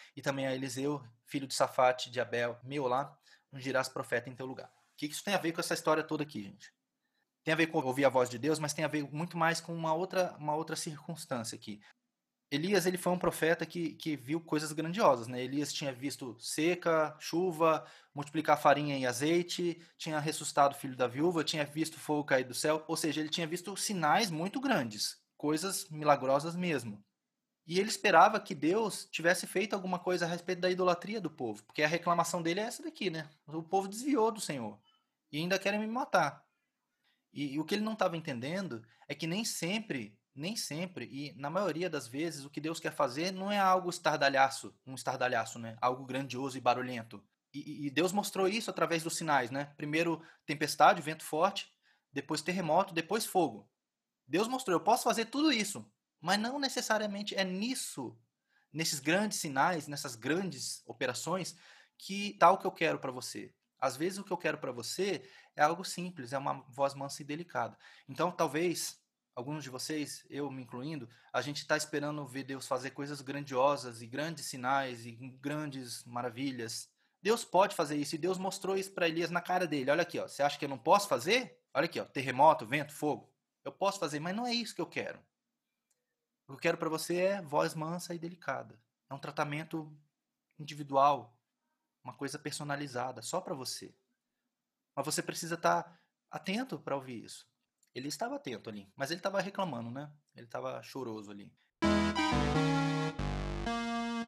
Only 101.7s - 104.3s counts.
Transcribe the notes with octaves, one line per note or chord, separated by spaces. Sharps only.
E2 G#3 E4
D#4 G5 B5
C2 D3 B3
D#3 C#4
G1
A#3